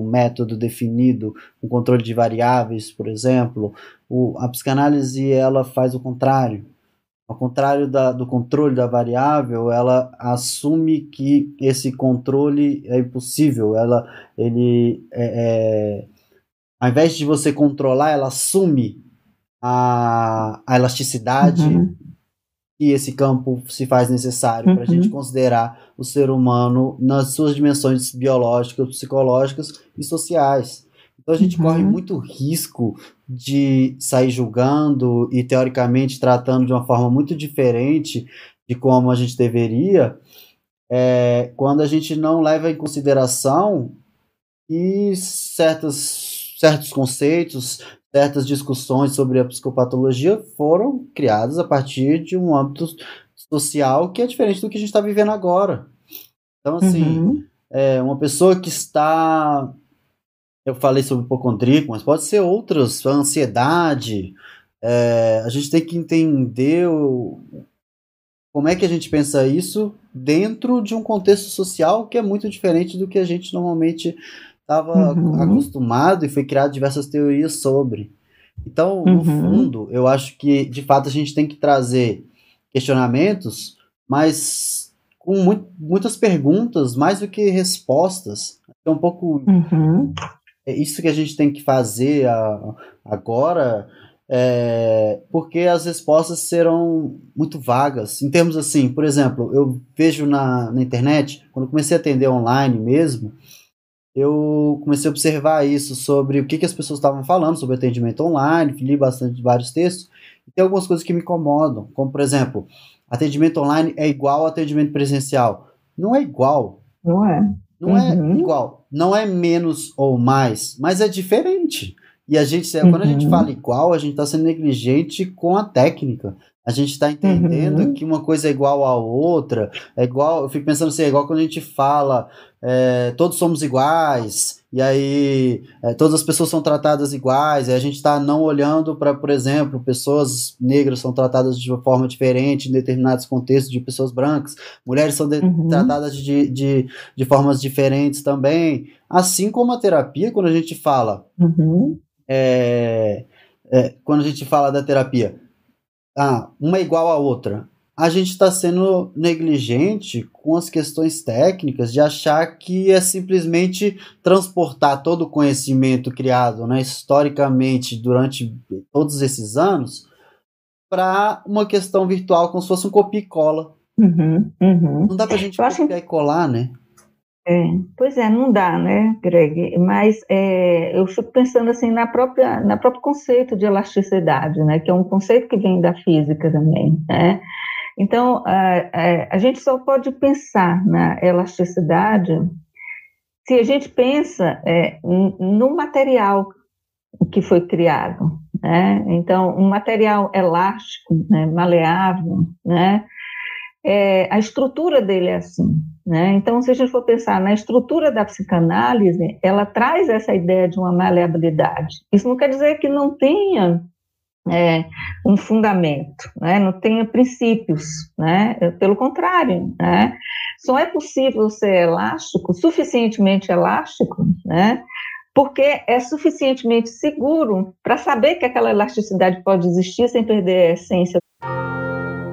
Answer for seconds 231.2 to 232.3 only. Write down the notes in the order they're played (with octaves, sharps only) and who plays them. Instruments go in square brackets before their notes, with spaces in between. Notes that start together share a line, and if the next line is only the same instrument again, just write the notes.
[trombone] F2 [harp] C3 D#6 [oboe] A#4 [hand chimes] A#5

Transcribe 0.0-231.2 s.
um método definido, um controle de variáveis, por exemplo. O, a psicanálise ela faz o contrário. Ao contrário da, do controle da variável, ela assume que esse controle é impossível. Ela, ele é, é ao invés de você controlar, ela assume a, a elasticidade uhum. que esse campo se faz necessário uhum. para a gente considerar o ser humano nas suas dimensões biológicas, psicológicas e sociais. Então a gente uhum. corre muito risco de sair julgando e teoricamente tratando de uma forma muito diferente de como a gente deveria, é, quando a gente não leva em consideração e certos, certos conceitos, certas discussões sobre a psicopatologia foram criadas a partir de um âmbito social que é diferente do que a gente está vivendo agora. Então, assim, uhum. é, uma pessoa que está. Eu falei sobre hipocondríaco, mas pode ser outras, a ansiedade. É, a gente tem que entender o, como é que a gente pensa isso dentro de um contexto social que é muito diferente do que a gente normalmente estava uhum. acostumado e foi criado diversas teorias sobre. Então, no uhum. fundo, eu acho que de fato a gente tem que trazer questionamentos, mas com muitas perguntas, mais do que respostas. É um pouco uhum. é isso que a gente tem que fazer a, agora, é, porque as respostas serão muito vagas. Em termos assim, por exemplo, eu vejo na, na internet, quando comecei a atender online mesmo, eu comecei a observar isso sobre o que, que as pessoas estavam falando sobre atendimento online, li bastante vários textos, e tem algumas coisas que me incomodam, como por exemplo, atendimento online é igual ao atendimento presencial. Não é igual. Não é. Não é uhum. é igual. Não é menos ou mais, mas é diferente. E a gente, uhum. quando a gente uhum. fala igual, a gente está sendo negligente com a técnica. A gente está entendendo uhum. que uma coisa é igual à outra, é igual, eu fico pensando assim, é igual quando a gente fala, é, todos somos iguais, e aí é, todas as pessoas são tratadas iguais, e a gente está não olhando para, por exemplo, pessoas negras são tratadas de uma forma diferente em determinados contextos de pessoas brancas, mulheres são de, uhum. tratadas de, de, de formas diferentes também, assim como a terapia, quando a gente fala, uhum. é, é quando a gente fala da terapia, ah, uma é igual à outra. A gente está sendo negligente com as questões técnicas de achar que é simplesmente transportar todo o conhecimento criado né, historicamente durante todos esses anos para uma questão virtual, como se fosse um copia e cola. Uhum, uhum. Não dá para a gente copiar e colar, né? É, pois é, não dá, né, Greg? Mas é, eu fico pensando assim na própria, na próprio conceito de elasticidade, né? Que é um conceito que vem da física também, né? Então a, a, a gente só pode pensar na elasticidade se a gente pensa é, no material que foi criado, né? Então um material elástico, né, maleável, né? É, a estrutura dele é assim. Né? Então, se a gente for pensar na estrutura da psicanálise, ela traz essa ideia de uma maleabilidade. Isso não quer dizer que não tenha é, um fundamento, né? não tenha princípios, né? pelo contrário, né? só é possível ser elástico, suficientemente elástico, né? porque é suficientemente seguro para saber que aquela elasticidade pode existir sem perder a essência